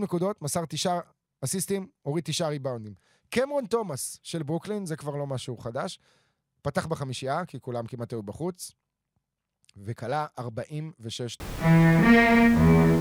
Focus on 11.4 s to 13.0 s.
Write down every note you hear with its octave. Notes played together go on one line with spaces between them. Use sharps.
E3
A#3
E2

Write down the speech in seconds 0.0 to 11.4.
נקודות, מסר תשעה אסיסטים, הוריד תשעה ריבאונדים. קמרון תומאס של ברוקלין, זה כבר לא משהו חדש. פתח בחמישייה, כי כולם כמעט היו בחוץ, וכלה 46